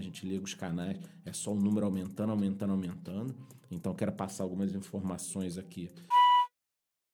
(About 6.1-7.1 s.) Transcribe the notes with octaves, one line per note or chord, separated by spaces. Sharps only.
B5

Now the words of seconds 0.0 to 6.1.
A gente liga os canais, é só o número aumentando, aumentando, aumentando. Então, quero passar algumas informações aqui,